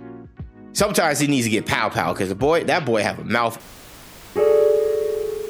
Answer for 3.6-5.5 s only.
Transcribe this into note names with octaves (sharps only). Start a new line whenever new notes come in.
F#4 G#4 A4 D5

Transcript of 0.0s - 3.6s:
Sometimes he needs to get pow pow because the boy, that boy, have a mouth